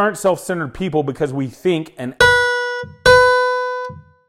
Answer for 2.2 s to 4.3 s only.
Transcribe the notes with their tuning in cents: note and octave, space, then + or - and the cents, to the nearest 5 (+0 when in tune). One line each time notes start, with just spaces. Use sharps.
B4 -20
B4 +20